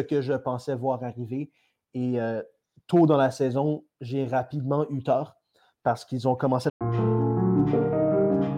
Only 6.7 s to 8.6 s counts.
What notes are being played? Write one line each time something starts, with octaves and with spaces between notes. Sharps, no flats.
A#2
A3
C#4
F#3
D3
A#3
D#4
G3
C#3